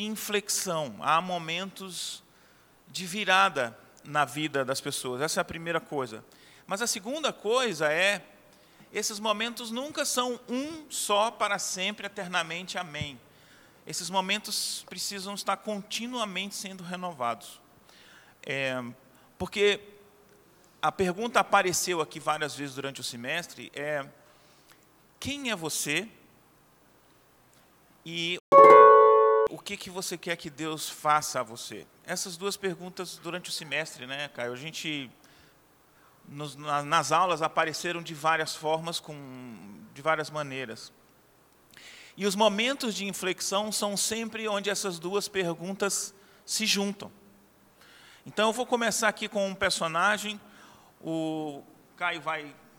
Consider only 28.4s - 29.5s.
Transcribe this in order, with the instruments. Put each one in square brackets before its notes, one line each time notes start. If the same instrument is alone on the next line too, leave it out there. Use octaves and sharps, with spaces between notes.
[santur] C#5
A4
C5
B4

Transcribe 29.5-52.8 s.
o que, que você quer que Deus faça a você? Essas duas perguntas durante o semestre, né, Caio? A gente nos, nas aulas apareceram de várias formas, com, de várias maneiras. E os momentos de inflexão são sempre onde essas duas perguntas se juntam. Então eu vou começar aqui com um personagem, o Caio vai